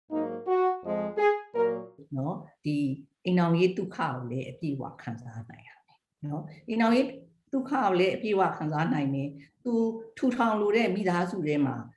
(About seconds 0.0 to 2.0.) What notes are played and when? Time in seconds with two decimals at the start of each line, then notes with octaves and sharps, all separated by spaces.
0.11 G#2 F#3 A#3 D#4
0.47 F#4
0.83 F2 F3 G#3
1.18 G#4
1.53 A#2 F#3 A#3 A#4